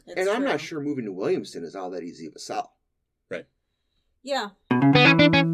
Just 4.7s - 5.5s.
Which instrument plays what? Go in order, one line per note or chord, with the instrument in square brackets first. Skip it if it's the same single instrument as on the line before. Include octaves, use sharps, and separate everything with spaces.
[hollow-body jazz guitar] B2
C#3
[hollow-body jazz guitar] D3 [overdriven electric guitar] B3
[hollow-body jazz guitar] E3 [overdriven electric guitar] C#4
[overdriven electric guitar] D4
C#4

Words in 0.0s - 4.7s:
It's and I'm not sure moving to Williamston is all that easy of a sell. Right. Yeah.